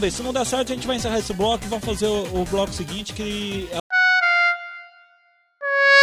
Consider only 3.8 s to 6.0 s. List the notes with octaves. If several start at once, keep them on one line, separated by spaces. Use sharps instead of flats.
F#5
F5
C#5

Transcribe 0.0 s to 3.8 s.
vez. Se não der certo, a gente vai encerrar esse bloco e vamos fazer o, o bloco seguinte, que é